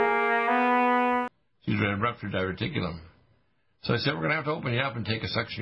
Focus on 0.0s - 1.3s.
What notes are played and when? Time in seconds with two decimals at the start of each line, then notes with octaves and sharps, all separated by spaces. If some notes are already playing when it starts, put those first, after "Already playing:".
Already playing: A#3 G#4
0.48 B3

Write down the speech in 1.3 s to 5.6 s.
She had ruptured diverticulum. So I said, we're going to have to open you up and take a section